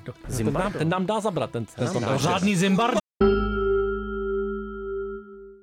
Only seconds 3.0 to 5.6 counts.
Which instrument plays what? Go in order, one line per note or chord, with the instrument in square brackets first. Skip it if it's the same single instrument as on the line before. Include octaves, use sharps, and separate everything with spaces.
[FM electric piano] G#1 G#3 G4 E6 F6